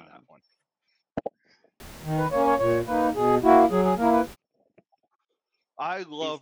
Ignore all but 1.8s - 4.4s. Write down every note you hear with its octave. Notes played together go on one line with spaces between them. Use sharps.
D#3
B4
A#3 C#4 C#5
C#5
A#2 C#5
A#3 D#4 B4
B2 G#4
A#3 E4 F#4
F#3 G#4
G#4
A#3 E4 A#4
B4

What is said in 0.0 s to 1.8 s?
on. that one.